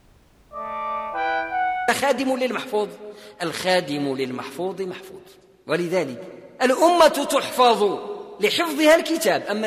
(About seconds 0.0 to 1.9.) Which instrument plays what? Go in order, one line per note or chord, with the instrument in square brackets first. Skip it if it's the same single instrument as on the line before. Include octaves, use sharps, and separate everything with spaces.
[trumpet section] A3 D5 D#5 D6
E4 B4 G5
F#5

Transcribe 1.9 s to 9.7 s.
خادم للمحفوظ. الخادم للمحفوظ محفوظ. ولذلك الأمة تحفظ لحفظها الكتاب. أما